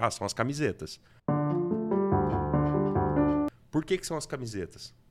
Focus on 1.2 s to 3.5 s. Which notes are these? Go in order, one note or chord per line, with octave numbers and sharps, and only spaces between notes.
D3
F3
A3
G3
D2
D2
D3
G3
D2
D4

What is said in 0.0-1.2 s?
Ah, são as camisetas.